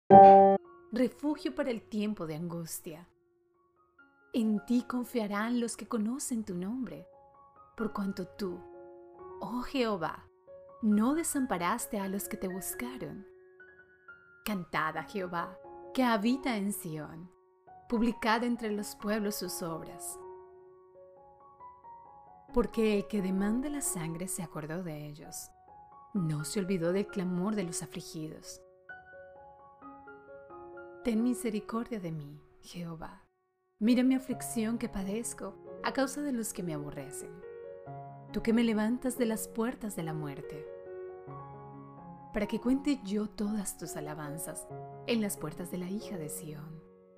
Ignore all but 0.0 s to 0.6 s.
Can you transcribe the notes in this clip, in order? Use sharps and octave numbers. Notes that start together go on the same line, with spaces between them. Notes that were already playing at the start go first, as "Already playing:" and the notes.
G3 G5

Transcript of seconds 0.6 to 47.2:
refugio para el tiempo de angustia. En ti confiarán los que conocen tu nombre, por cuanto tú, oh Jehová, no desamparaste a los que te buscaron. Cantad a Jehová, que habita en Sión, publicad entre los pueblos sus obras. Porque el que demanda la sangre se acordó de ellos, no se olvidó del clamor de los afligidos. Ten misericordia de mí, Jehová. Mira mi aflicción que padezco a causa de los que me aborrecen. Tú que me levantas de las puertas de la muerte, para que cuente yo todas tus alabanzas en las puertas de la hija de Sión,